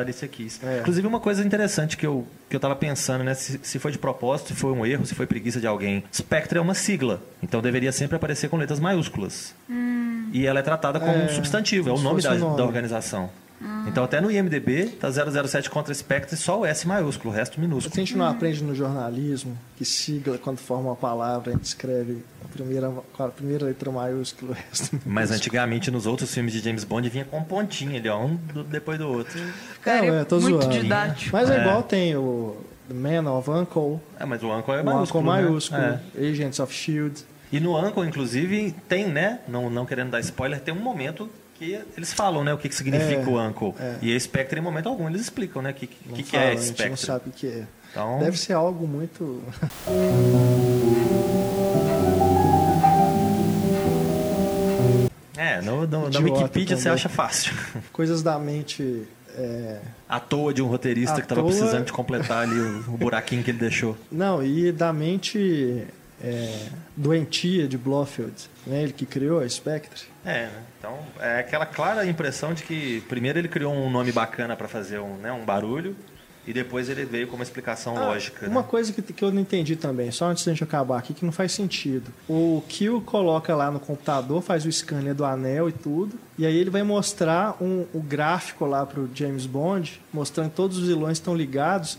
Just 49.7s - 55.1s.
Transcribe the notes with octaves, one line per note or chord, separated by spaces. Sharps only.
F#3 D#5
B2
B2
B2
A#2
G3
G3
G3
D#3 E5
E5
F#2
F#5
F#2 G5
G#5
D#3
G5
E3 F#5
G5
G3
F5
G#2
E3
G3
E2
E3 D#5
G3
G3
B2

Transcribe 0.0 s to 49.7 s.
Alicia Keys. É. Inclusive uma coisa interessante que eu, que eu tava pensando, né? Se, se foi de propósito, se foi um erro, se foi preguiça de alguém. Spectre é uma sigla, então deveria sempre aparecer com letras maiúsculas. E ela é tratada como É, um substantivo, é o nome da, nome. da organização. Então até no IMDB tá 007 contra Spectre só o S maiúsculo, o resto Se a minúsculo. gente não aprende no jornalismo que sigla, quando forma uma palavra, a gente escreve a primeira, com a primeira letra maiúscula, o resto Mas antigamente nos outros filmes de James Bond vinha com um pontinho ali, ó, um do- depois do outro. Cara, Não, é, tô muito zoando. didático. Mas é, É. igual tem o The Man of Uncle, É, mas o Uncle é o maiúsculo. Uncle né? maiúsculo, É. Agents of S.H.I.E.L.D. E no Uncle, inclusive, tem, né? Não, não querendo dar spoiler, tem um momento que eles falam, né? O que, que significa É, o Uncle. é. E a Spectre, em momento algum, eles explicam, né? O que, que, que é a gente Spectre. não sabe o que é. Então, Deve ser algo muito...